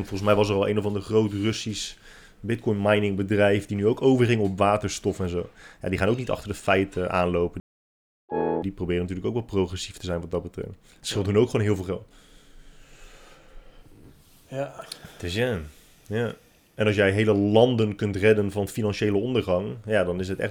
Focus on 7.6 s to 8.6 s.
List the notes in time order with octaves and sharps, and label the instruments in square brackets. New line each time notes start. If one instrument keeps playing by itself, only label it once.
[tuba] E2 [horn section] F#4 A4 G#5